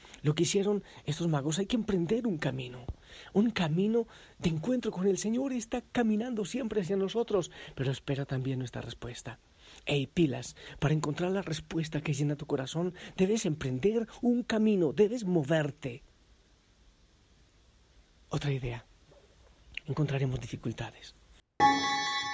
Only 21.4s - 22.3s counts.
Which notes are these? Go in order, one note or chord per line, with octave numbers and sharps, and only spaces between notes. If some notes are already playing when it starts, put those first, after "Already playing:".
G#5 C#6 A6 B6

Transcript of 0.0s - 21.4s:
Lo que hicieron estos magos, hay que emprender un camino, un camino de encuentro con el Señor, está caminando siempre hacia nosotros, pero espera también nuestra respuesta. Ey, pilas, para encontrar la respuesta que llena tu corazón, debes emprender un camino, debes moverte. Otra idea, encontraremos dificultades.